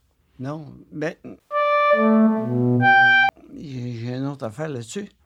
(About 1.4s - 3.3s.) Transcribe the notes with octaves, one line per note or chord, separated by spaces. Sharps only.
D5
A3
B2
G5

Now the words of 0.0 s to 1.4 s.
Non, ben,